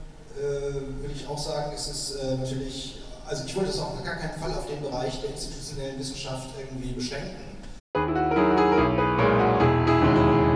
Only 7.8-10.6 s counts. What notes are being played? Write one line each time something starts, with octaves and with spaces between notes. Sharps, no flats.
D#2 G#4 B4
E4
F#4
A#4
D#3 F#3 E4 G#4
F#4
E4 G#4
A#4
B1 E4 G#4
G#4 B4
A#2 G#3 A#4 C#5
F#4
E1 E4 G#4
E4 G#4
D#2 C#3 G#3
E4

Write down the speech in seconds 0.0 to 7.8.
äh, würde ich auch sagen, ist es äh, natürlich, also ich wollte es auch gar keinen Fall auf den Bereich der institutionellen Wissenschaft irgendwie beschränken.